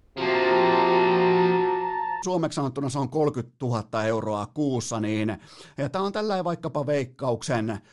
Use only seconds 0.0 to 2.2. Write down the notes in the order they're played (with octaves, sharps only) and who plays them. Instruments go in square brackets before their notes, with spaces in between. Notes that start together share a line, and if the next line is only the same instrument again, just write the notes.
[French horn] C3 [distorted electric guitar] F3 A#3 [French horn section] F#4 [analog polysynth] A5 A#5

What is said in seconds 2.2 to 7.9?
suomeksi sanottuna se on 30 000 euroa kuussa, niin, ja tää on tällä vaikkapa veikkauksen